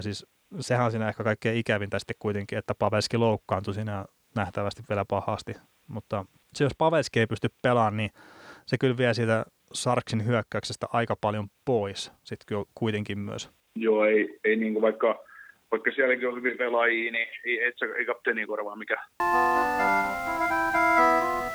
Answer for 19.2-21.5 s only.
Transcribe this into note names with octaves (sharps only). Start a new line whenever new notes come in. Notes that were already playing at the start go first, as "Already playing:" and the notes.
Already playing: F4 A5
B3
D4
G3 F5
C4
E4
F5
E4 G5
E4 F5
B3 E5
F4